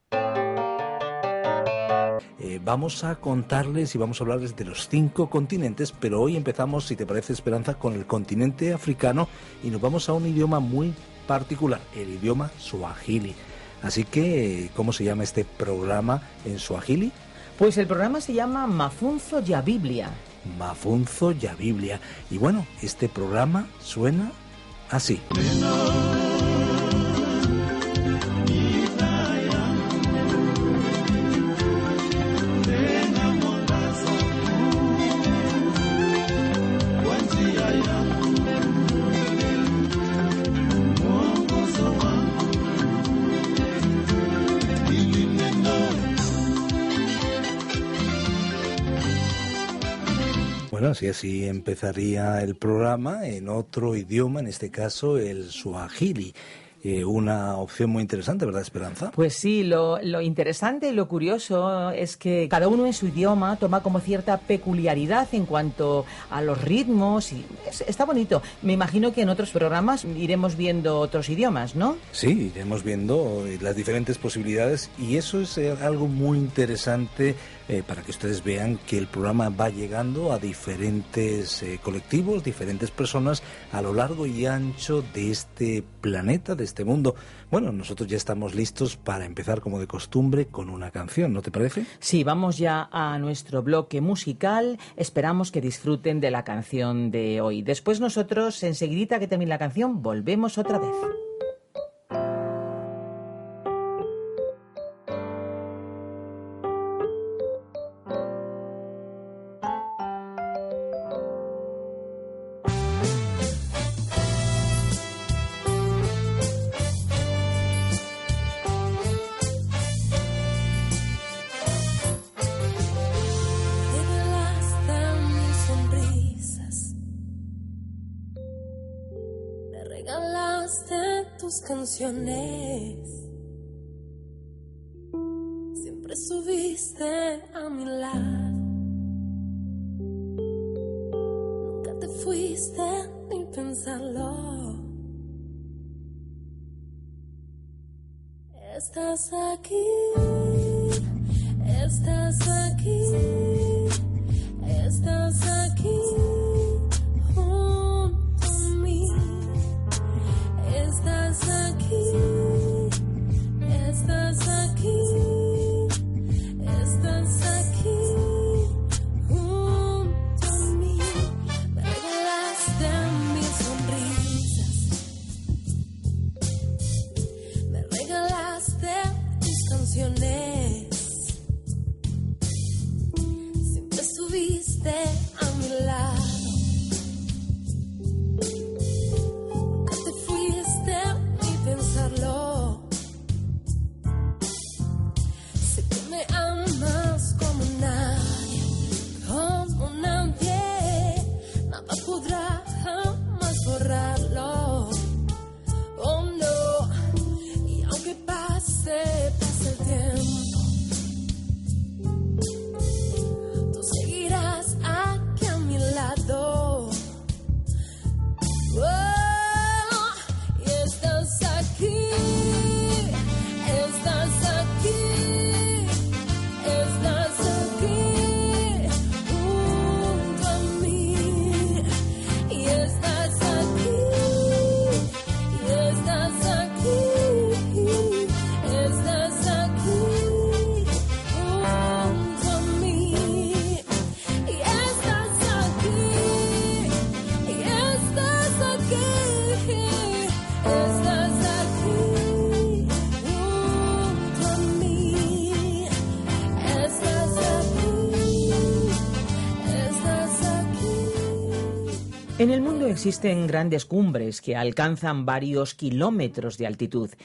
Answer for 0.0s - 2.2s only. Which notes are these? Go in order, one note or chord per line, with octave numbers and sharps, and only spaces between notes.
A2 C4
G3
A#3
D3
D3 D4
G3 D4
A2 D#4
A3
A2 F#4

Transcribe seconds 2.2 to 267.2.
Eh, vamos a contarles y vamos a hablarles de los cinco continentes, pero hoy empezamos, si te parece Esperanza, con el continente africano y nos vamos a un idioma muy particular, el idioma suajili. Así que, ¿cómo se llama este programa en suajili? Pues el programa se llama Mafunzo Ya Biblia. Mafunzo Ya Biblia. Y bueno, este programa suena así. Bueno, así así empezaría el programa en otro idioma, en este caso el suajili. Eh, una opción muy interesante, ¿verdad, Esperanza? Pues sí, lo, lo, interesante y lo curioso es que cada uno en su idioma toma como cierta peculiaridad en cuanto a los ritmos y es, está bonito. Me imagino que en otros programas iremos viendo otros idiomas, ¿no? Sí, iremos viendo las diferentes posibilidades y eso es eh, algo muy interesante eh, para que ustedes vean que el programa va llegando a diferentes eh, colectivos, diferentes personas a lo largo y ancho de este planeta, de este mundo. Bueno, nosotros ya estamos listos para empezar como de costumbre con una canción, ¿no te parece? Sí, vamos ya a nuestro bloque musical. Esperamos que disfruten de la canción de hoy. Después nosotros, enseguidita que termine la canción, volvemos otra vez. Canciones. Existen grandes cumbres que alcanzan varios kilómetros de altitud.